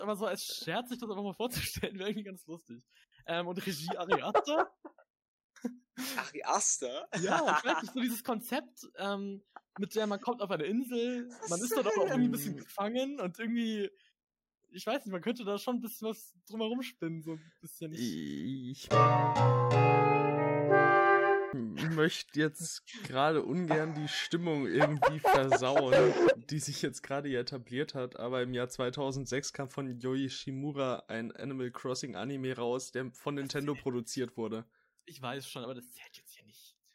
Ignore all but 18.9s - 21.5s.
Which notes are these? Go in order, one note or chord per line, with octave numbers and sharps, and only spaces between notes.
B2 D3 D#4 C#5 C#6 D6
A#5
B2 C4 C#4
B2 D3 G#4
D#4
F4 G4 D5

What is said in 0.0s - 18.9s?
aber so als Scherz sich das einfach mal vorzustellen, wäre irgendwie ganz lustig. Ähm, und Regie Ari Aster. Ari Aster? Ja, ich weiß nicht, so dieses Konzept, ähm, mit der man kommt auf eine Insel, man ist dort auch irgendwie ein bisschen gefangen und irgendwie, ich weiß nicht, man könnte da schon ein bisschen was drumherum spinnen, so ein bisschen. Ich,